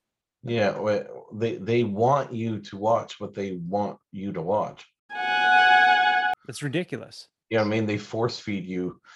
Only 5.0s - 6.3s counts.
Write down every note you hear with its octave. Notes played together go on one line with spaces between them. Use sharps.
F#5 G#5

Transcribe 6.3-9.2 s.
It's ridiculous. You know I mean? They force feed you.